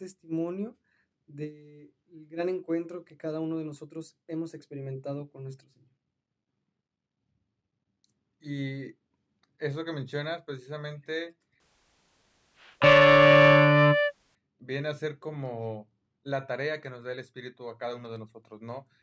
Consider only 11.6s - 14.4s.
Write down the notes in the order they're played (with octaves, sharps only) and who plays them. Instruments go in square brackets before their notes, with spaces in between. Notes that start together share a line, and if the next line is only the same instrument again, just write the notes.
[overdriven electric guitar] D3 [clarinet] C#5 [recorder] D5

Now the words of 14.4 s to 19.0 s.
viene a ser como la tarea que nos da el Espíritu a cada uno de nosotros, ¿no?